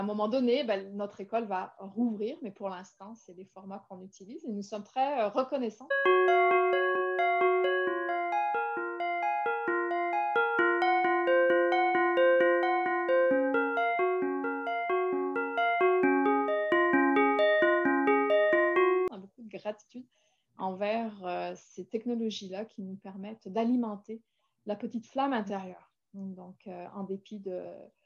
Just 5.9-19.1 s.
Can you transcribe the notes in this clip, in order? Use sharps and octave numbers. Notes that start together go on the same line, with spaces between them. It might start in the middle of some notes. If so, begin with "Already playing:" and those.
Already playing: C#5
F#4
F5
F#4
C#5
F#4
F5
F#4
C#5
F4
F5
G#5
A#4
F4
F5
G#5
A#4
F4
F5
G#5
A#4
F4
F#5
F4
C5
F4
F#5
F4
C5
F4
F#5
F4
C5
C#4
A#4
F5
F#4
C#4
A#4
F5
F#4
C#4
A#4
F5
F#4
C#4
G#4
D#5
F4
C#4
G#4
D#5
F4
C#4
G#4
D#5
F4
F#4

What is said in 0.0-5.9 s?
un moment donné, ben, notre école va rouvrir, mais pour l'instant, c'est les formats qu'on utilise et nous sommes très reconnaissants,